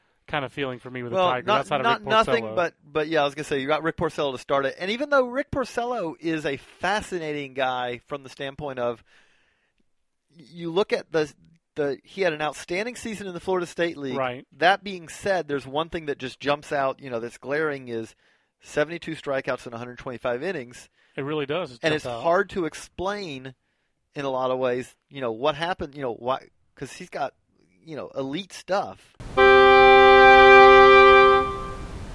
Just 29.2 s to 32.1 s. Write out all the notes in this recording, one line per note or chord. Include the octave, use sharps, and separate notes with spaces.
C4 G4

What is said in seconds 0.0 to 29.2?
kind of feeling for me with well, the Tigers not, outside not of Rick nothing, but but yeah, I was gonna say you got Rick Porcello to start it, and even though Rick Porcello is a fascinating guy from the standpoint of, you look at the the he had an outstanding season in the Florida State League. Right. That being said, there's one thing that just jumps out, you know, that's glaring is 72 strikeouts in 125 innings, It really does. and it's out. hard to explain in a lot of ways. You know what happened. You know why? Because he's got you know elite stuff.